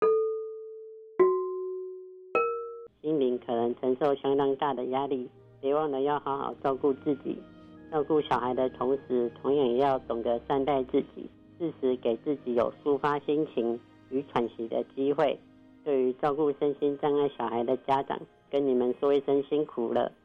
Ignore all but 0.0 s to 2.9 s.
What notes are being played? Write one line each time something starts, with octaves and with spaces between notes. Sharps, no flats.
A4
F#4
A#4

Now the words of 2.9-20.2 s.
心灵可能承受相当大的压力。别忘了要好好照顾自己，照顾小孩的同时，同样也要懂得善待自己，适时给自己有抒发心情与喘息的机会。对于照顾身心障碍小孩的家长，跟你们说一声辛苦了。